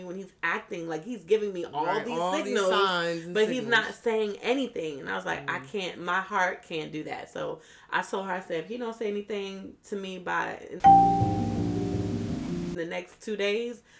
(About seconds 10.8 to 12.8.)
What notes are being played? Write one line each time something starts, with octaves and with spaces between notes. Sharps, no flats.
A#1 G5
G3
G#2
A#3
A#1
G3
G#2
A#3
G#1
F3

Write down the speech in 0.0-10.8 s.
when he's acting like he's giving me all Right, these all these signals, signs and but he's not saying anything. And I was like, I mm-hmm. can't. My heart can't do that. So I told her, I said, if he don't say anything to me by in